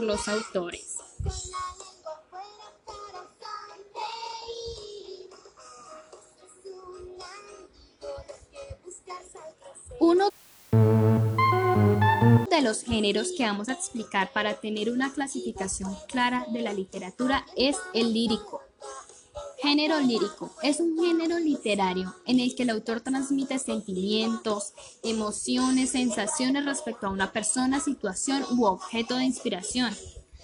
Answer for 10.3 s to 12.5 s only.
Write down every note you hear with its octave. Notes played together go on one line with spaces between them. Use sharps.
A2
C6
F#4
G#2
A5
A#2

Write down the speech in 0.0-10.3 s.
los autores. Uno